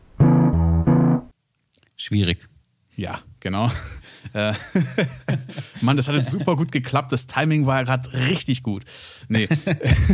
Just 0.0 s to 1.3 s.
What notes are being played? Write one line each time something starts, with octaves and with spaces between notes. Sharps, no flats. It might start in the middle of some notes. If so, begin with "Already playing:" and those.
C#3 E3 B3
E2
C#3 E3 B3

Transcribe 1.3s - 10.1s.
Schwierig. Ja, genau. Äh, Mann, das hat jetzt super gut geklappt. Das Timing war gerade richtig gut. Nee.